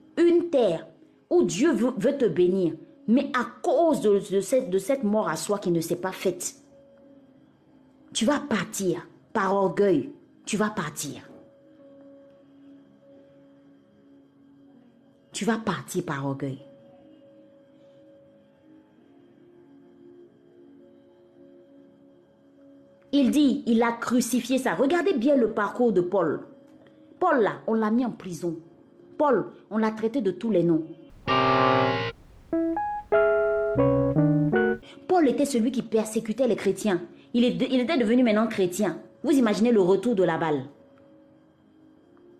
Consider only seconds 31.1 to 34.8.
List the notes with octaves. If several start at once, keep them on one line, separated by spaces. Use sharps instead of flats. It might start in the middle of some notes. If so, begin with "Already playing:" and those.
C3 C#4 A#4 C5 D6
E4
G#5
G#4 E5 F6
C#2 C3 C#4 B4 C#5
D#3 D4
A3 F#4 A#4 F#6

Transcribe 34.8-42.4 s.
Paul était celui qui persécutait les chrétiens. Il, il était devenu maintenant chrétien. Vous imaginez le retour de la balle.